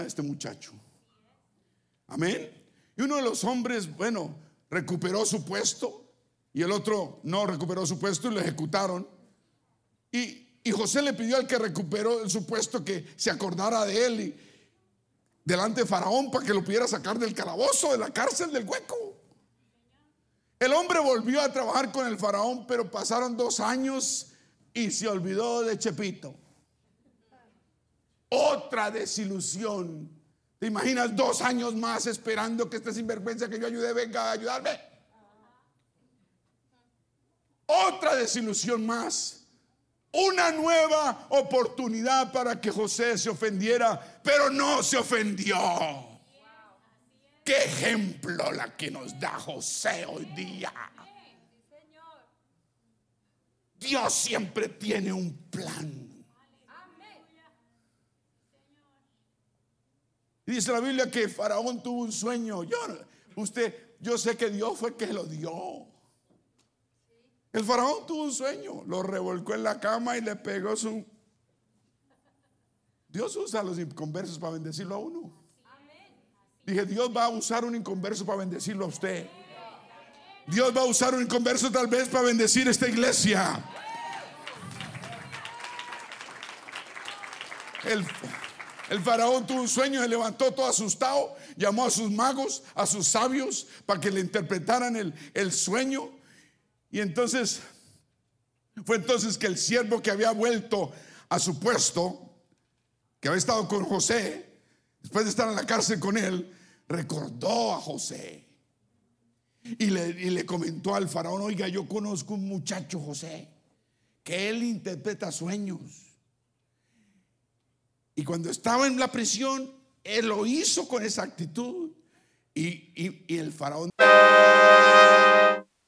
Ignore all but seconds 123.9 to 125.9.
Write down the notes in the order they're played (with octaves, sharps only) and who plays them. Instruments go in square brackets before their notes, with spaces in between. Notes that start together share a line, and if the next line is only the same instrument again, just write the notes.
[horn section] G3 G#3 D#4 C5 D#5